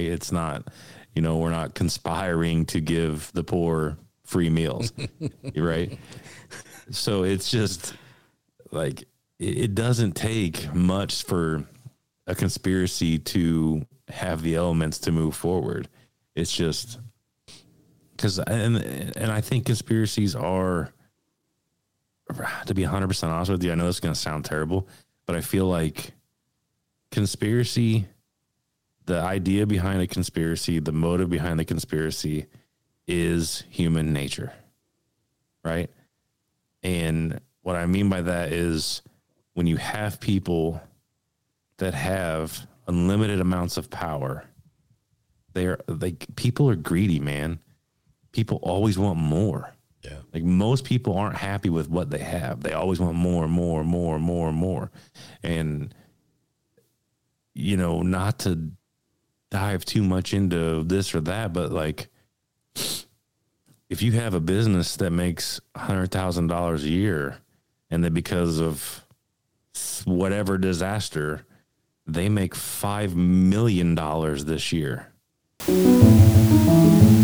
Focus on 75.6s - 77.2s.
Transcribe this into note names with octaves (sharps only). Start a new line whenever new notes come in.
F#3
B3
A2
A2
A2
D#4
E3
G#3
A2